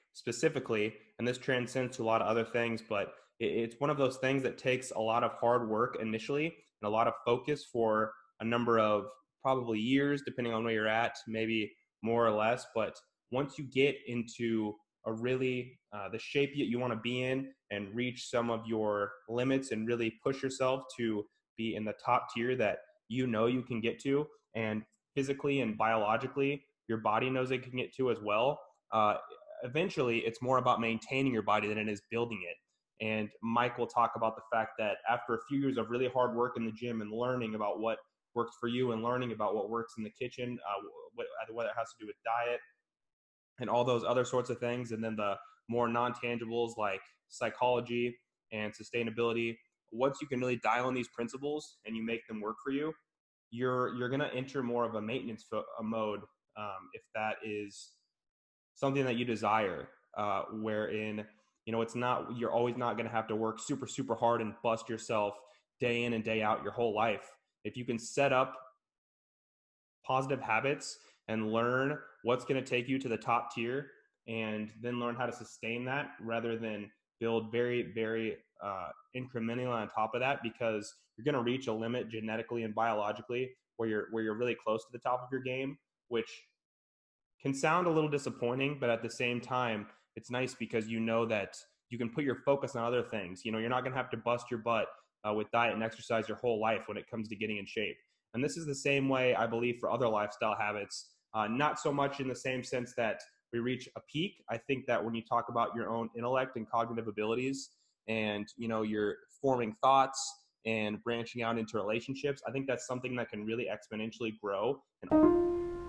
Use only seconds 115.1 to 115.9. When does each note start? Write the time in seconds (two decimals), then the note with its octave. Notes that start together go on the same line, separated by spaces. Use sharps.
115.11 D#4
115.23 F4